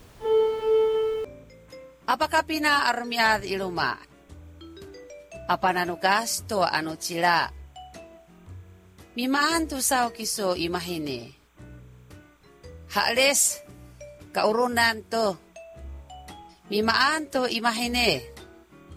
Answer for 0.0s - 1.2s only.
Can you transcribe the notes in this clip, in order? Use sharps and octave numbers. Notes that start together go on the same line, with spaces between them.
A4
A4